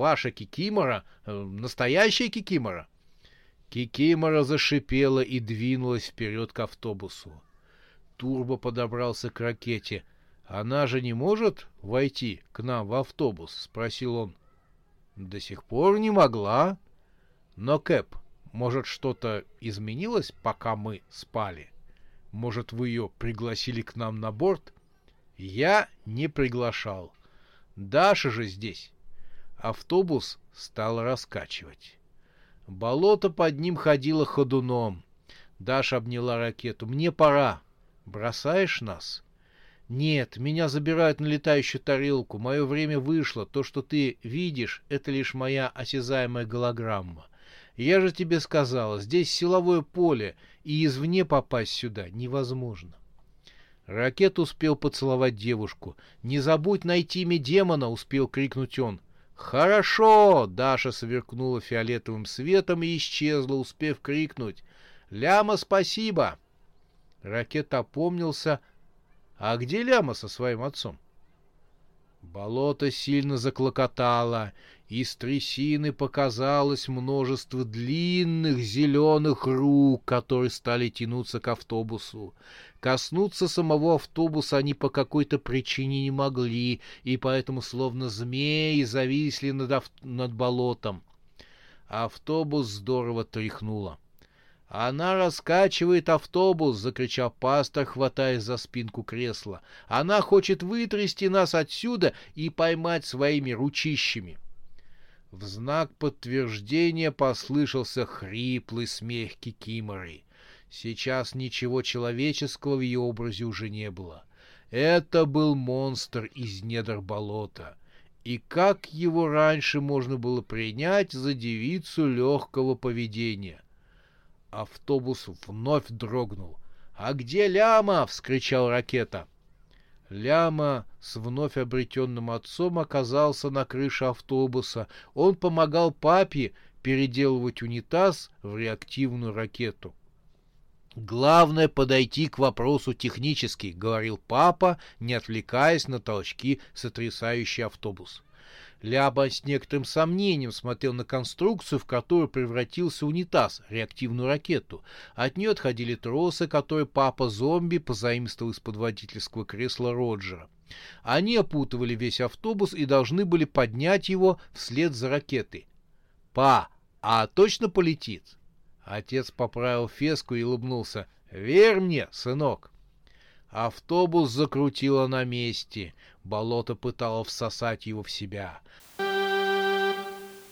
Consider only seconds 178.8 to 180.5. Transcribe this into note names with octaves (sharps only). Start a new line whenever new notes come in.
G3 G4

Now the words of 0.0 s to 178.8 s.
ваша Кикимора э, настоящая Кикимора?» Кикимора зашипела и двинулась вперед к автобусу. Турбо подобрался к ракете— она же не может войти к нам в автобус?— спросил он.— До сих пор не могла. Но, Кэп, может, что-то изменилось, пока мы спали? Может, вы ее пригласили к нам на борт? Я не приглашал. Даша же здесь. Автобус стал раскачивать. Болото под ним ходило ходуном. Даша обняла ракету. «Мне пора. Бросаешь нас?» «Нет, меня забирают на летающую тарелку. Мое время вышло. То, что ты видишь, это лишь моя осязаемая голограмма. Я же тебе сказала, здесь силовое поле, и извне попасть сюда невозможно». Ракет успел поцеловать девушку. «Не забудь найти имя демона!»— успел крикнуть он. «Хорошо!»— Даша сверкнула фиолетовым светом и исчезла, успев крикнуть. «Ляма, спасибо!» Ракет опомнился, а где Ляма со своим отцом? Болото сильно заклокотало, из трясины показалось множество длинных зеленых рук, которые стали тянуться к автобусу. Коснуться самого автобуса они по какой-то причине не могли, и поэтому словно змеи зависли над, над болотом. Автобус здорово тряхнуло. «Она раскачивает автобус!»— закричал пастор, хватаясь за спинку кресла. «Она хочет вытрясти нас отсюда и поймать своими ручищами!» В знак подтверждения послышался хриплый смех Кикиморы. Сейчас ничего человеческого в ее образе уже не было. Это был монстр из недр болота. И как его раньше можно было принять за девицу легкого поведения? Автобус вновь дрогнул. «А где Ляма?»— вскричал ракета. Ляма с вновь обретенным отцом оказался на крыше автобуса. Он помогал папе переделывать унитаз в реактивную ракету. «Главное подойти к вопросу технически»,— говорил папа, не отвлекаясь на толчки, сотрясающий автобус. Ляба с некоторым сомнением смотрел на конструкцию, в которую превратился унитаз, реактивную ракету. От нее отходили тросы, которые папа-зомби позаимствовал из-под водительского кресла Роджера. Они опутывали весь автобус и должны были поднять его вслед за ракетой. «Па, а точно полетит?» Отец поправил феску и улыбнулся. «Верь мне, сынок!» Автобус закрутило на месте. Болото пытало всосать его в себя.